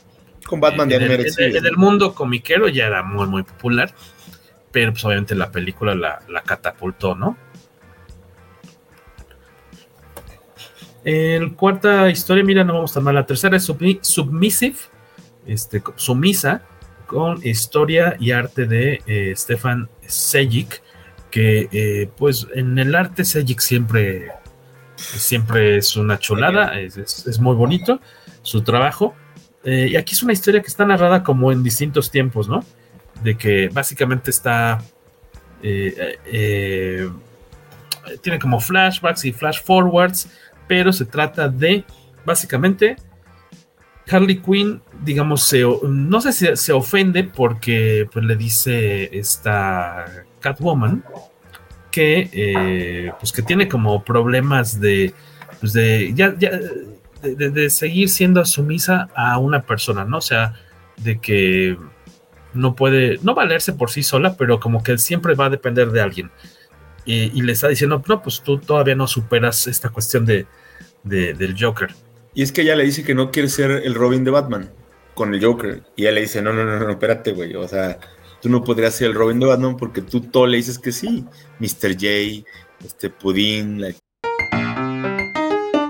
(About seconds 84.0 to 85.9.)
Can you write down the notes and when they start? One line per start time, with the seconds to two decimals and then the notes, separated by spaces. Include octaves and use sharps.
84.24 A#4
84.39 C7
84.52 A#1
84.76 C3
85.04 G3
85.19 C7
85.35 D#4
85.50 G#4
85.74 D4